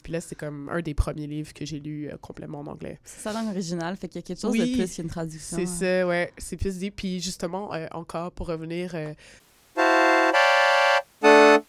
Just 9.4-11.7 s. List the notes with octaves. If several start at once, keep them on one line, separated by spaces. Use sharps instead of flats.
E4 F#4 C5 F5 A5
C#5 D5 F5 G5 A5 B5
A3 D4 A4 F#5 A5 D#6